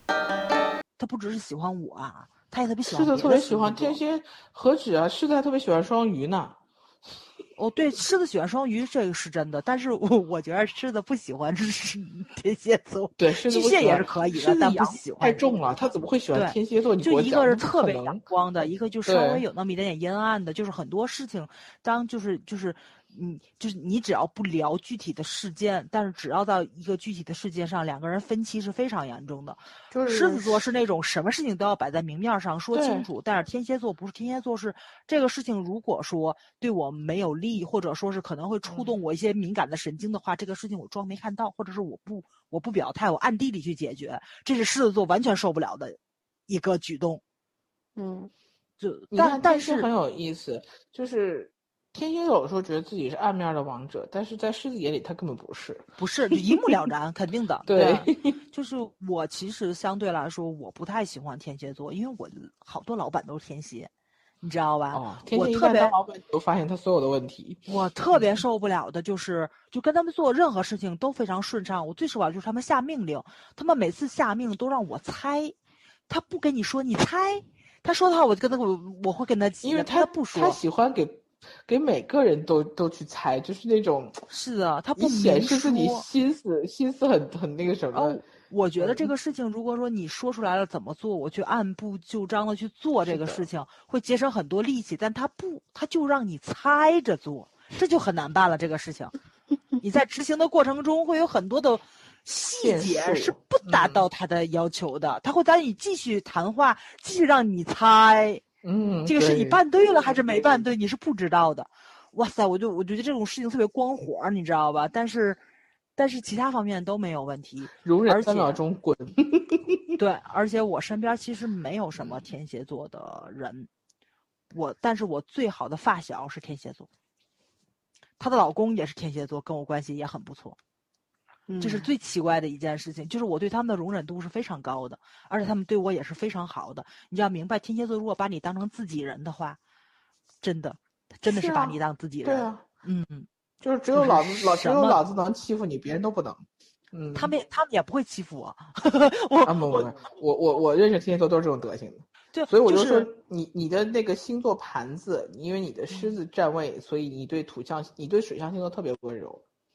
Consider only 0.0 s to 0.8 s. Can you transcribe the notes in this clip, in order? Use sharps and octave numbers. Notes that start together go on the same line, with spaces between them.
G4 A#4 D#5
G3
D4 A4 D#5